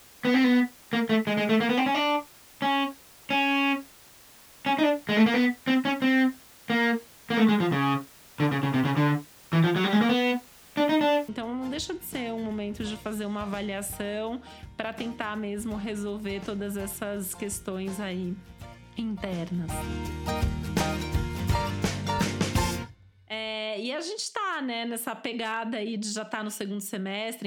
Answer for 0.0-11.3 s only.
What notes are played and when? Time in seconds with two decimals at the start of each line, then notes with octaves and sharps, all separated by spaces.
0.25 B3
0.34 C4
0.44 B3
0.93 A#3
1.09 A3
1.27 G#3
1.37 G#3
1.49 A3
1.60 A#3
1.69 B3
1.77 C4
1.86 C#4
1.95 D4
2.62 C#4
3.30 C#4
4.66 C#4
4.79 D#4
4.83 D4
5.09 G#3
5.17 A3
5.26 A#3
5.34 B3
5.67 C4
5.85 C#4
6.02 C4
6.70 A#3
7.30 A#3
7.37 A3
7.49 G#3
7.60 F3
7.72 C#3
8.40 D3
8.51 C#3
8.63 C#3
8.74 C3
8.85 C#3
8.97 D3
9.53 E3
9.64 F3
9.76 F#3
9.84 G3
9.93 G#3
10.01 A#3
10.09 B3
10.77 D4
10.89 D#4
11.01 D4